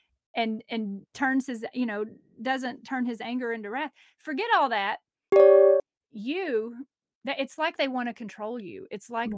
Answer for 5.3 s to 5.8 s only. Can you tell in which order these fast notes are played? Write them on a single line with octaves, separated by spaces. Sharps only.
G4 D5 C#5